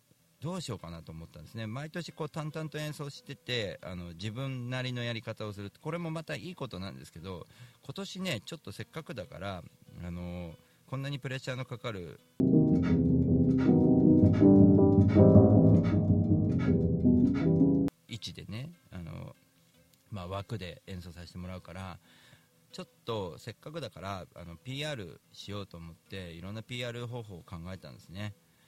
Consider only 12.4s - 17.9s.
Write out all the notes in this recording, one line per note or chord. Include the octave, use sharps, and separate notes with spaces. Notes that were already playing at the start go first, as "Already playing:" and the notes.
Already playing: C3 D#3 F#3 A#3
D#3 F#3 A#3
F1
E2 C3
F1
E2 C3
C3
D#3 F#3 B3 D#4
C3
D#3 F#3 B3 D#4
A1
G2 D3 G3
A1
G2 D3 G3
A1
G#2 E3 G3 C4
A1
G#2 E3 G3 C4
A#1
G#2 D#3
A#1
G#2 D#3
F1
E2 B2 G3 B3
F1
E2 B2 G3 B3
C#3
E3 G3
C#3